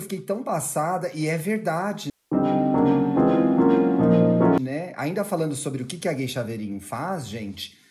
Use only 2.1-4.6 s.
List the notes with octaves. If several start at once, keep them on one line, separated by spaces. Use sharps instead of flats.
D3 G3 C4 D#4
C#3 F#3 A#3 D4
E3 G#3 C4 F4 G#4
F#3 A#3 C#4 F4
A#2 F3 A#3 D#4
F#3 A3 C#4 F4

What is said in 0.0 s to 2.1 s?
eu fiquei tão passada, e é verdade,